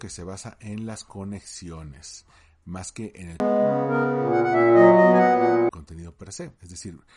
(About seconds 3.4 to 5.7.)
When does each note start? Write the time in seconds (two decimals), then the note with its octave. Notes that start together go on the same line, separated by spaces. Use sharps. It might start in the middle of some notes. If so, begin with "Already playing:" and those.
Already playing: G#3 B3
3.59 C#3
3.88 B3 A#4
4.17 A#2
4.32 F#5
4.44 A#2 F#5
4.53 E5
4.75 F#3 D#5
4.97 D#5
5.04 B3
5.13 G#5
5.18 F#5
5.32 A#2
5.40 F#5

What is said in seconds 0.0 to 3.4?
que se basa en las conexiones más que en el